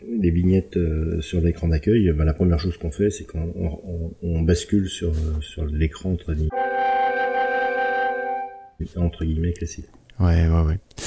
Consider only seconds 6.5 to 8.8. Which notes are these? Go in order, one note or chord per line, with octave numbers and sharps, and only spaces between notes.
B3 C4 G4 F#5 G5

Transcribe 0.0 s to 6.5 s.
les vignettes sur l'écran d'accueil, bah, la première chose qu'on fait, c'est qu'on on, bascule sur sur l'écran entre,